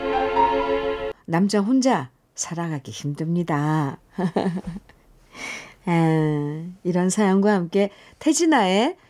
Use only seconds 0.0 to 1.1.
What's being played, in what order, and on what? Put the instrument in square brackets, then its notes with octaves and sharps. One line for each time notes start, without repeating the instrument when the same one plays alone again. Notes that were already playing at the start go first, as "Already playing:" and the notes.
Already playing: [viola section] C#4 F4 A4
[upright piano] G5
A#5
B5